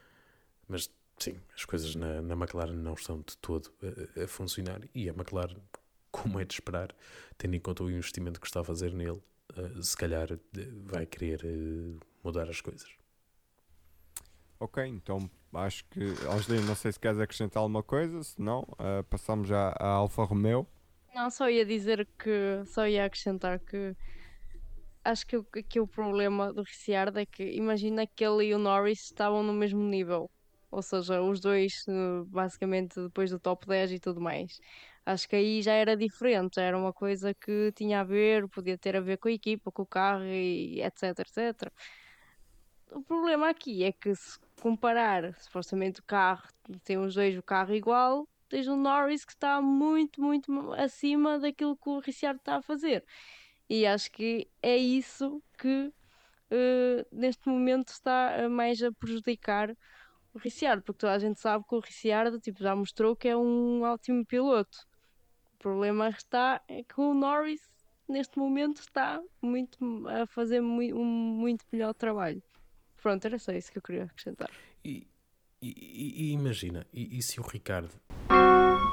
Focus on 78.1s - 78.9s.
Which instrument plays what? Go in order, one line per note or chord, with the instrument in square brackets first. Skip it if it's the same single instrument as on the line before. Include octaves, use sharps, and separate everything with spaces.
[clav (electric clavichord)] G3 C5 [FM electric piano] C4 [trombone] F#4 [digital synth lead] C#6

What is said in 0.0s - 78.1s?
Mas sim, as coisas na, na McLaren não estão de todo a, a, funcionar. E a McLaren, como é de esperar, tendo em conta o investimento que está a fazer nele, uh, se calhar vai querer uh, mudar as coisas. Ok, então acho que. Angelina, não sei se queres acrescentar alguma coisa, se não, uh, passamos já à Alfa Romeo. Não, só ia dizer que. Só ia acrescentar que. Acho que, que o problema do Ricciardo é que imagina que ele e o Norris estavam no mesmo nível. Ou seja, os dois basicamente depois do top 10 e tudo mais. Acho que aí já era diferente, era uma coisa que tinha a ver, podia ter a ver com a equipa, com o carro e etc, etc. O problema aqui é que se comparar supostamente o carro, tem os dois o carro igual, tens o Norris que está muito, muito acima daquilo que o Ricciardo está a fazer. E acho que é isso que uh, neste momento está mais a prejudicar o Ricciardo, porque toda a gente sabe que o Ricciardo tipo, já mostrou que é um ótimo piloto. O problema está é que o Norris neste momento está muito a fazer muito, um muito melhor trabalho. Pronto, era só isso que eu queria acrescentar. E, e, e imagina, e, e, se o Ricardo